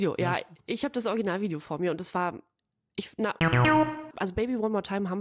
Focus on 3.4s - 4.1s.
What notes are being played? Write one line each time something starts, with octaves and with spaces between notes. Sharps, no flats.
E3
B2
D#4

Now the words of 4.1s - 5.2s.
also Baby One More Time haben